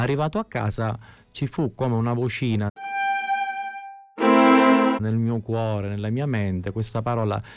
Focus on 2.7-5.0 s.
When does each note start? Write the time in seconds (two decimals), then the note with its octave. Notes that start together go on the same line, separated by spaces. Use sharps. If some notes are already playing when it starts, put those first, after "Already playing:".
2.81 G5
4.20 A3 C4 E4 A#4